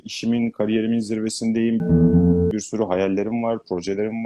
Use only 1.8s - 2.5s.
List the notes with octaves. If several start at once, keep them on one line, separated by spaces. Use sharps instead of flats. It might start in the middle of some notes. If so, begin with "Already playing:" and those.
Already playing: F3 A#3 A4
E2
F2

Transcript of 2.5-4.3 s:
Bir sürü hayallerim var, projelerim